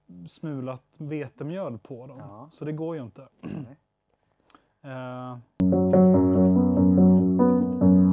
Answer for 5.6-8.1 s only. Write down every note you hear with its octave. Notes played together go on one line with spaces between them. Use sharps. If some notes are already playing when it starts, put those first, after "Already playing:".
Already playing: F#2
F#3
F#3
F#2
F#2
B3
F#2
F#3
F#2
B3
B3
F#2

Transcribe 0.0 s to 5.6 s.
smulat vetemjöl på dem. Ja. Så det går ju inte. uh,